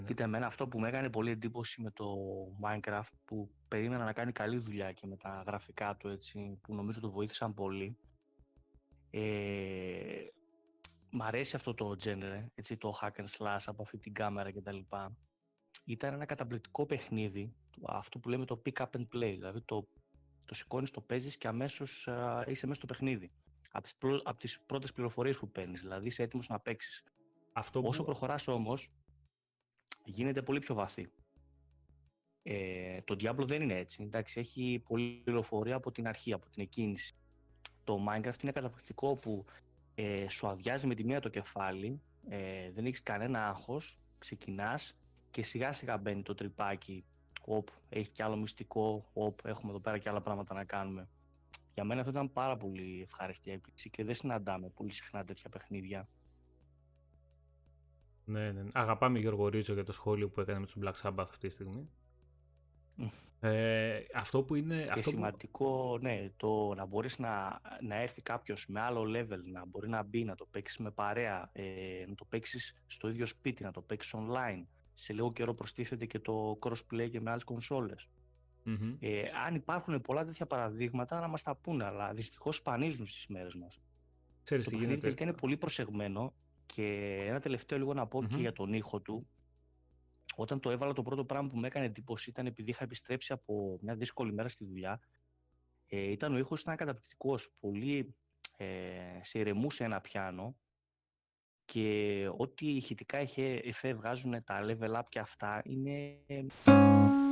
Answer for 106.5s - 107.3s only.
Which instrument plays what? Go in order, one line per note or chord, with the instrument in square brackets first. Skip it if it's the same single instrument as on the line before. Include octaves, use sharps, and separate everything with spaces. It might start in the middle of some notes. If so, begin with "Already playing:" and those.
[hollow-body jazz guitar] G#2 C#4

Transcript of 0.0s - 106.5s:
Κοίτα, εμένα αυτό που με έκανε πολύ εντύπωση με το Minecraft που περίμενα να κάνει καλή δουλειά και με τα γραφικά του έτσι, που νομίζω το βοήθησαν πολύ. Ε, μ' αρέσει αυτό το genre, έτσι, το hack and slash από αυτή την κάμερα κτλ. Ήταν ένα καταπληκτικό παιχνίδι, αυτό που λέμε το pick up and play, δηλαδή το, το σηκώνεις, το παίζεις και αμέσως είσαι μέσα στο παιχνίδι. Από τις πρώτε τις πρώτες πληροφορίες που παίρνεις, δηλαδή είσαι έτοιμος να παίξεις. Αυτό που... Όσο προχωράς όμως, γίνεται πολύ πιο βαθύ. Ε, το Diablo δεν είναι έτσι. Εντάξει, έχει πολλή πληροφορία από την αρχή, από την εκκίνηση. Το Minecraft είναι καταπληκτικό που ε, σου αδειάζει με τη μία το κεφάλι, ε, δεν έχεις κανένα άγχος, ξεκινάς και σιγά σιγά μπαίνει το τρυπάκι. Οπ, έχει κι άλλο μυστικό, οπ, έχουμε εδώ πέρα κι άλλα πράγματα να κάνουμε. Για μένα αυτό ήταν πάρα πολύ ευχάριστη έκπληξη και δεν συναντάμε πολύ συχνά τέτοια παιχνίδια. Ναι, ναι. Αγαπάμε Γιώργο Ρίζο για το σχόλιο που έκανε με τους Black Sabbath αυτή τη στιγμή. Ε, αυτό που είναι... Και αυτό σημαντικό, που... ναι, το να μπορείς να, να έρθει κάποιος με άλλο level, να μπορεί να μπει, να το παίξεις με παρέα, ε, να το παίξεις στο ίδιο σπίτι, να το παίξεις online. Σε λίγο καιρό προστίθεται και το crossplay και με άλλες κονσόλες. Mm-hmm. Ε, αν υπάρχουν πολλά τέτοια παραδείγματα να μας τα πούνε, αλλά δυστυχώς σπανίζουν στις μέρες μας. Ξέρεις το παιχνίδι τελικά είναι πολύ προσεγμένο και ένα τελευταίο λίγο να πω mm-hmm. και για τον ήχο του. Όταν το έβαλα το πρώτο πράγμα που με έκανε εντύπωση ήταν επειδή είχα επιστρέψει από μια δύσκολη μέρα στη δουλειά. Ε, ήταν ο ήχος ήταν καταπληκτικός. Πολύ ε, σε ηρεμούσε ένα πιάνο και ό,τι ηχητικά εφέ βγάζουν τα level up και αυτά είναι,